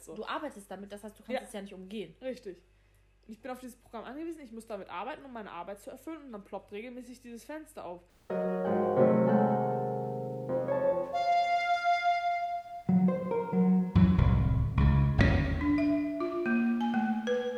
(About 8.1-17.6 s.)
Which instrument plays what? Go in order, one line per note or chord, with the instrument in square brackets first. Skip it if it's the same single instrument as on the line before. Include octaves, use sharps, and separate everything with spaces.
[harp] F#3 A#4 D#5 F#6
G#2 F3 F#4 F#5 G5
C3 D#3 F#3 A3
G#3 A4 A#4 F#5 G6
F2
C#5 A5
[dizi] F5
[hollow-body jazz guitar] F#3
C5
A#4
F#3
[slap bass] F#2 E3 F#3
D1 C2 C3
C#2 C#3
G1 D#2 D#3 C#4
[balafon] D4
E5
F4
A#3
G#5
A3
B4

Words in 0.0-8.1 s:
was, so. du arbeitest damit, das heißt, du kannst Ja. es ja nicht umgehen. Richtig. Ich bin auf dieses Programm angewiesen, ich muss damit arbeiten, um meine Arbeit zu erfüllen und dann ploppt regelmäßig dieses Fenster auf.